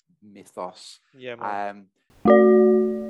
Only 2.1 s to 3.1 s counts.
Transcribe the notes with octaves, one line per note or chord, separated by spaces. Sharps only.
A3 F#4 D5